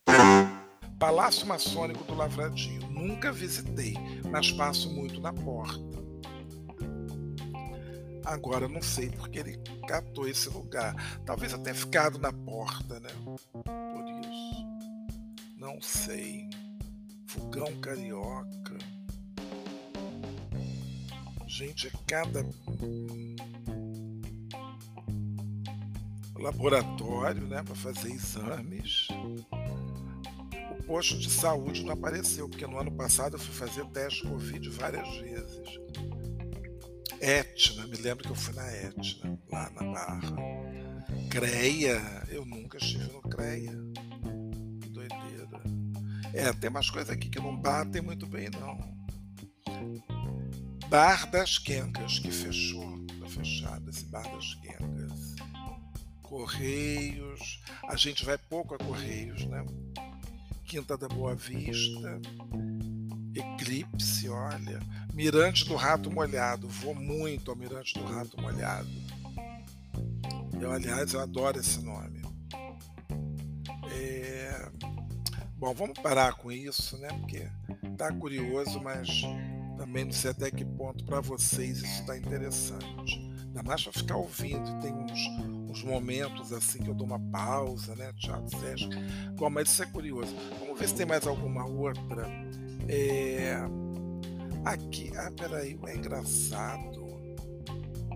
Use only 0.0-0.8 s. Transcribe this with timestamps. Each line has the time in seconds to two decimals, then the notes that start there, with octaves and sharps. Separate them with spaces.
0.06 F2
0.12 C3
0.17 B2
0.22 G2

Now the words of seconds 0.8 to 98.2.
Palácio Maçônico do Lavradio. Nunca visitei, mas passo muito na porta. Agora não sei porque ele catou esse lugar. Talvez até ficado na porta, né? Por isso. Não sei. Fogão carioca. Gente, é cada laboratório, né, para fazer exames. O posto de saúde não apareceu, porque no ano passado eu fui fazer teste Covid várias vezes. Etna, me lembro que eu fui na Etna, lá na Barra. CREA, eu nunca estive no CREA. Que doideira. É, tem umas coisas aqui que não batem muito bem, não. Bar das Quencas, que fechou. Tá fechado esse Bar das Quencas. Correios. A gente vai pouco a Correios, né? Quinta da Boa Vista. Eclipse, olha. Mirante do Rato Molhado. Vou muito ao Mirante do Rato Molhado. Eu, aliás, eu adoro esse nome. É... Bom, vamos parar com isso, né? Porque tá curioso, mas também não sei até que ponto para vocês isso está interessante. Ainda mais para ficar ouvindo. Tem uns, uns momentos assim que eu dou uma pausa, né, Tiago Sérgio? Bom, mas isso é curioso. Vamos ver se tem mais alguma outra. É... Aqui, ah, peraí, é engraçado.